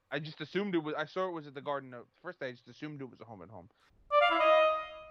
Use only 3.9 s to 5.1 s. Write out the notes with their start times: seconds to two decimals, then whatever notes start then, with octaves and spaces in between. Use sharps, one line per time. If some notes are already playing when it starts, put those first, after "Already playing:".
4.12 D5
4.21 F5
4.30 E4
4.40 D#5